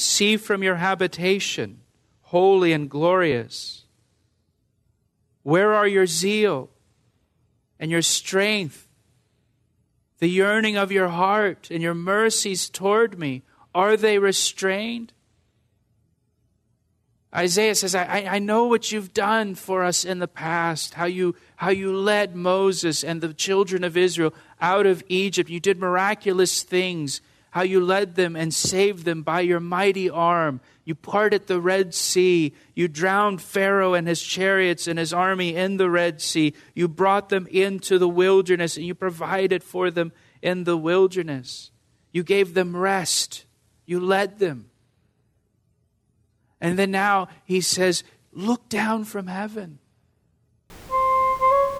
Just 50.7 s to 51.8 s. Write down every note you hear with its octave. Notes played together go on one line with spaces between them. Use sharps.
C5
C5
C#5